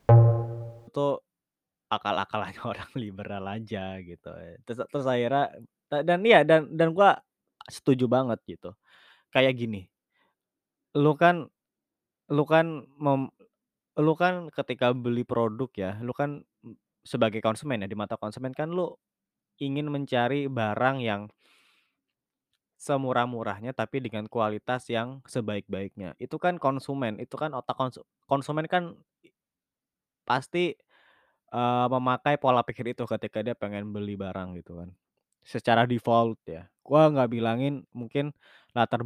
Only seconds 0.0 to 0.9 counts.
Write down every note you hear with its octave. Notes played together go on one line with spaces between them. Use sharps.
A#2